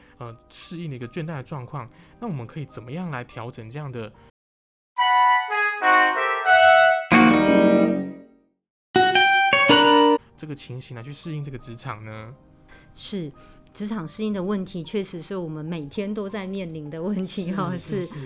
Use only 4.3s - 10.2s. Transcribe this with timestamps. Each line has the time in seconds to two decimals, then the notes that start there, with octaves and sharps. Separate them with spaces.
4.99 F#5 A5 B5
5.50 G#4
5.82 C4 D#4 F#4
6.16 G4 A4 A#4 C5 E5
6.44 E5 F#5
7.12 D#2 F3 A#3 F#4
7.30 G3 D#4
7.47 F#1
8.96 F#4
9.15 G5
9.53 C#5
9.69 D4 A#4 A#5 B5 F#6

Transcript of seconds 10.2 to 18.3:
这个情形来去适应这个职场呢？是。职场适应的问题，确实是我们每天都在面临的问题哈。是，